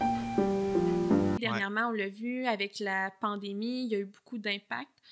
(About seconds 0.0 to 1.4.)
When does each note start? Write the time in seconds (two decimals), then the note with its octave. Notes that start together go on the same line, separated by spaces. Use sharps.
0.01 A#2 G5
0.38 G3
0.75 F3
1.11 G2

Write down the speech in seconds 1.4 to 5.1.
Dernièrement, on l'a vu avec la pandémie, il y a eu beaucoup d'impact